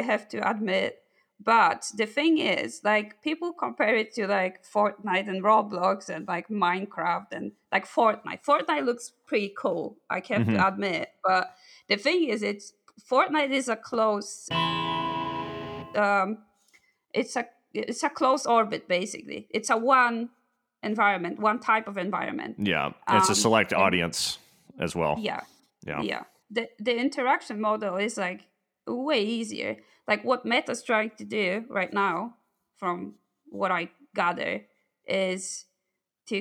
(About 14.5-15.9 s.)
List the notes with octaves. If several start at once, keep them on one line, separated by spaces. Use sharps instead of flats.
E2 C#3 E3 B5 C6 E7 F#7